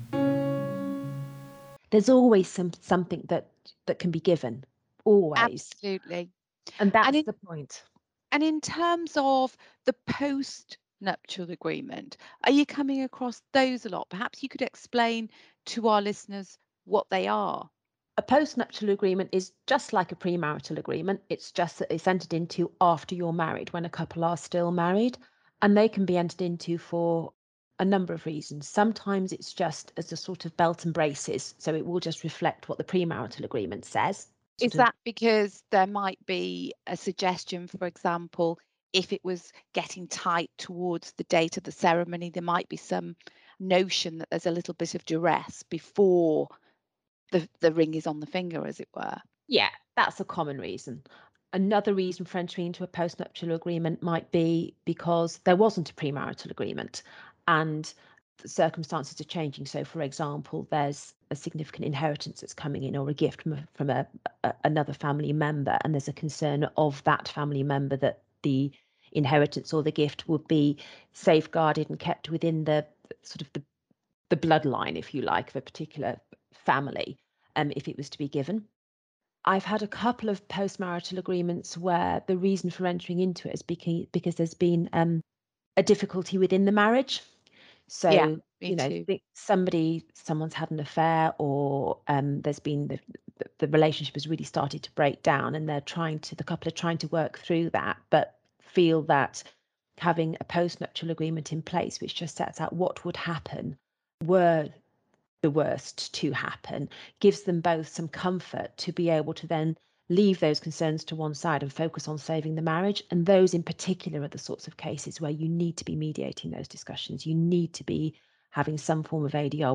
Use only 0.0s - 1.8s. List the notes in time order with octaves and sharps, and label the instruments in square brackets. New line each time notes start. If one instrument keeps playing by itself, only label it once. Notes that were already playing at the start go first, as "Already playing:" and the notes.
Already playing: [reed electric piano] A#2
[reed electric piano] C#3 [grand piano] C#4
[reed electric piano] C#3
G3
C#4
C#3